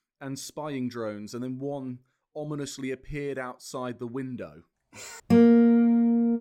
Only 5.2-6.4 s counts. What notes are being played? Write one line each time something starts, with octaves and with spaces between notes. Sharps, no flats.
A#3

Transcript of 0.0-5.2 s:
and spying drones, and then one ominously appeared outside the window.